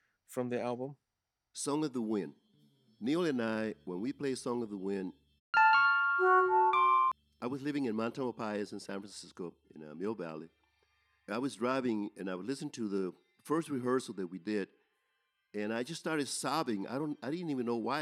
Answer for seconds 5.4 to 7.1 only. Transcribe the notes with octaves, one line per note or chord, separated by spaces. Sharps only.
A5 F6
C#6 F6
F#4
A5
C6 D6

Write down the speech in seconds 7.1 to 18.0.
I was living in Mount Tamalpais in San Francisco, in uh, Mill Valley. I was driving and I would listen to the first rehearsal that we did, and I just started sobbing. I don't, I didn't even know why.